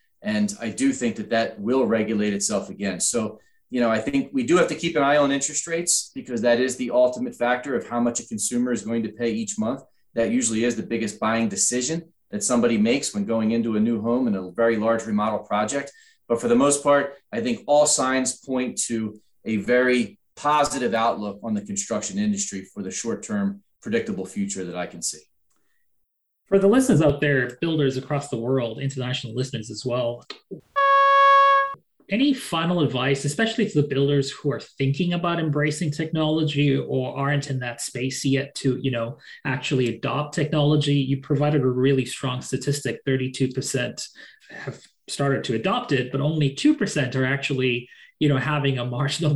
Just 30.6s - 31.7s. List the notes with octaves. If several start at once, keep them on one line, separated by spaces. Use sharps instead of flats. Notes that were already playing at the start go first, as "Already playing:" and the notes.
C#5